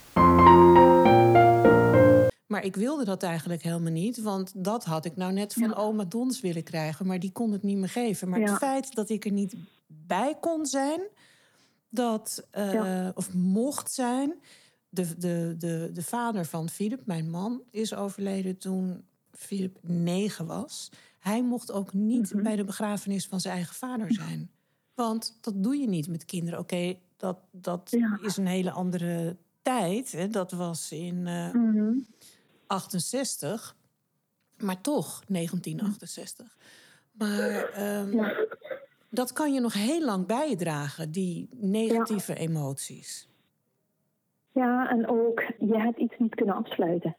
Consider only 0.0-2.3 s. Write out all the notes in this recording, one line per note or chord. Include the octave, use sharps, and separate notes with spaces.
F2 C6
C6
F3 A#5
C4 A#5
A#2 G5
A#3 F5
A#1 A#4
G2 C5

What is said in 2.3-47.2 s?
Maar ik wilde dat eigenlijk helemaal niet. Want dat had ik nou net van oma Dons willen krijgen. Maar die kon het niet meer geven. Maar het feit dat ik er niet bij kon zijn... Dat, uh, of mocht zijn... De, de, de, de vader van Philip, mijn man, is overleden toen Philip negen was. Hij mocht ook niet mhm. bij de begrafenis van zijn eigen vader zijn. Want dat doe je niet met kinderen. Oké, dat, dat is een hele andere tijd. Hè? Dat was in uh, 68. Maar toch, 1968. Maar um, dat kan je nog heel lang bijdragen, die negatieve emoties. Ja, en ook je hebt iets niet kunnen afsluiten.